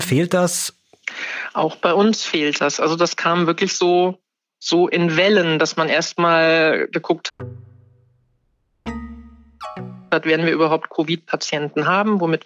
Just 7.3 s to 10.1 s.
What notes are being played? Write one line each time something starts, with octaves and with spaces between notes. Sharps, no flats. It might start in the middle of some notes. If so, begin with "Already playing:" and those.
G2 B2
C#2 A3 A#3 D#6 A#6 B6
D#5 F#5 G#5 C#6 D6 E6
B2 F#3